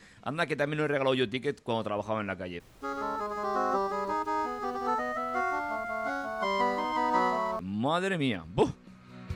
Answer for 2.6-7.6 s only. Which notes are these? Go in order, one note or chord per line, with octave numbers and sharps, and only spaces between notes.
C#4 G#4
G#4
G#3 A4
G#3 G#4
G#4
G#3
G4
C4 F#4
G3 G4
G3 G#4
D#4 G#4
D#4 G#4
B3
B3 G4
G4
B3
A4
B3 D#5
B3 E5
F#4 F5
D4
A3
A3
C#4 F#5
A3
G3 C6
B3 B5
D#4 C6
B3 B5
F#3 B5
A3